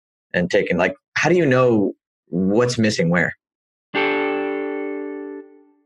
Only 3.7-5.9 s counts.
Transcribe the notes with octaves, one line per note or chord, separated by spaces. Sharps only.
D4 G4 A4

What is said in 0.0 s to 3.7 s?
and taking like how do you know what's missing where?